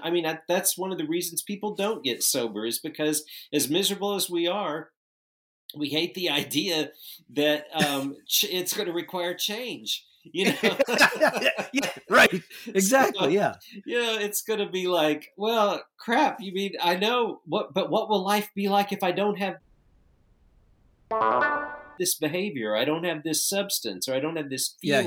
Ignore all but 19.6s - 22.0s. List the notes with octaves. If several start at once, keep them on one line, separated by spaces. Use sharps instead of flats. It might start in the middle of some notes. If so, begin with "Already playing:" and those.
A3
A2
B2
D4